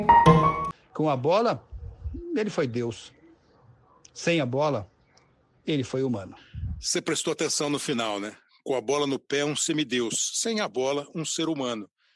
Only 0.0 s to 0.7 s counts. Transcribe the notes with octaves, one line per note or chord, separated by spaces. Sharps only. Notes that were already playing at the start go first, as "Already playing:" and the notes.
Already playing: G#3
A#5
D#3 C6
C#6